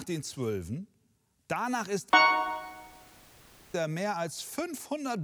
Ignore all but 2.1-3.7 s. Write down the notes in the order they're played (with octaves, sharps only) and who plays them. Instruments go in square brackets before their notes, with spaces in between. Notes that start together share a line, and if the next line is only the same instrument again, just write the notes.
[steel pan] D#4 F#5 A#5 C#6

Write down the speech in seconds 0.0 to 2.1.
den Zwölfen, danach ist